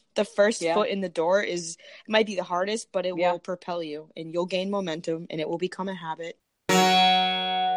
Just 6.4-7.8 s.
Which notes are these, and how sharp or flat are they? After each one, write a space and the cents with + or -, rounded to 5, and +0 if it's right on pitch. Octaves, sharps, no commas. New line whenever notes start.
F#3 +0 F#4 +0 A#4 +0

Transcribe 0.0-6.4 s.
the first Yeah. foot in the door is might be the hardest, but it Yeah. will propel you and you'll gain momentum and it will become a habit.